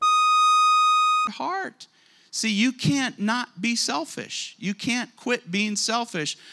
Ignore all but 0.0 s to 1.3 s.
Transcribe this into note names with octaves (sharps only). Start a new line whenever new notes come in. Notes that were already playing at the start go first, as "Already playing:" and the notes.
D#6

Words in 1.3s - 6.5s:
heart. See, you can't not be selfish. You can't quit being selfish.